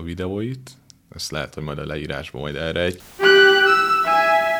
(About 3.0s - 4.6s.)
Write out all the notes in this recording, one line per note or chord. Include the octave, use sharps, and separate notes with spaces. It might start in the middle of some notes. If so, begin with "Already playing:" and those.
G4 F#6
E6
E5 G#5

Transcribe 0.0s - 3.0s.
videóit, ezt lehet, hogy majd a leírásban majd erre egy.